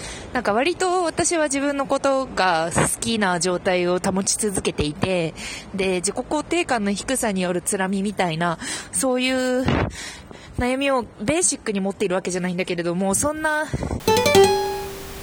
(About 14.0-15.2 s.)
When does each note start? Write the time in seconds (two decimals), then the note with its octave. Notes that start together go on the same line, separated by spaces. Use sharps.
14.08 A4
14.17 B4
14.26 D5
14.35 G4
14.44 G#5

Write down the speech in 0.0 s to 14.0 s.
なんか割と私は自分のことが好きな状態を保ち続けていて、で、自己肯定感の低さによるつらみみたいな、そういう悩みをベーシックに持っているわけじゃないんだけれども、そんな